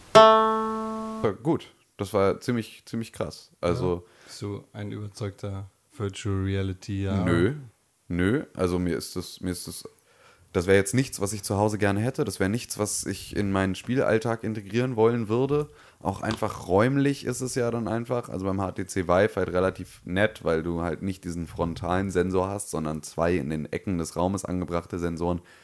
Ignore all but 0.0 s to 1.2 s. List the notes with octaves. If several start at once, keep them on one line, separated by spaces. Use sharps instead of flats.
A3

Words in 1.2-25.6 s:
war gut. Das war ziemlich ziemlich krass. Also Bist du ein überzeugter Virtual Reality? Ja. nö. Nö, also mir ist das mir ist das Das wäre jetzt nichts, was ich zu Hause gerne hätte. Das wäre nichts, was ich in meinen Spielalltag integrieren wollen würde. Auch einfach räumlich ist es ja dann einfach. Also beim HTC Vive halt relativ nett, weil du halt nicht diesen frontalen Sensor hast, sondern zwei in den Ecken des Raumes angebrachte Sensoren,